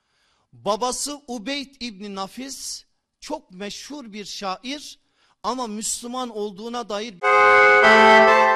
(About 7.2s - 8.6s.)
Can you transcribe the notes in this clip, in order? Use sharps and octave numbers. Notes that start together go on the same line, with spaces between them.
G#4 C5 F#5
A3 G4 A4 E5 B5 G6
C5 A5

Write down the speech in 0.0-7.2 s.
babası Ubeyd İbni Nafis çok meşhur bir şair ama Müslüman olduğuna dair